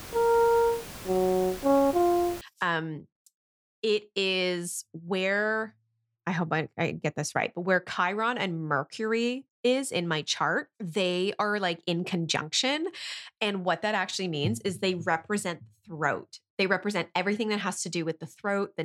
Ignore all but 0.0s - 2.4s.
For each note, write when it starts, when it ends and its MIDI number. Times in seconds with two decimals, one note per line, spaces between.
0.14 0.75 70
1.06 1.51 54
1.64 1.92 61
1.93 2.33 65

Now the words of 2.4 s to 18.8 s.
um it is where i hope I, I get this right but where chiron and mercury is in my chart they are like in conjunction. And what that actually means is they represent throat they represent everything that has to do with the throat, the